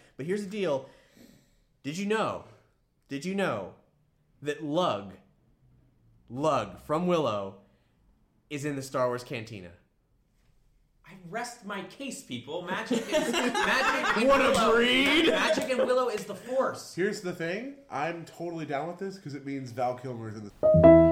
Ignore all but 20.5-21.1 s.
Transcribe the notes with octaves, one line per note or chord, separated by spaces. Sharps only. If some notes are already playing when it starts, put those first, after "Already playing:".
D#5
E2
E4 E5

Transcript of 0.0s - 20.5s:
But here's the deal: Did you know? Did you know that Lug, Lug from Willow, is in the Star Wars Cantina? I rest my case, people. Magic is magic. and What a Willow, breed! Magic and Willow is the Force. Here's the thing: I'm totally down with this because it means Val Kilmer's in the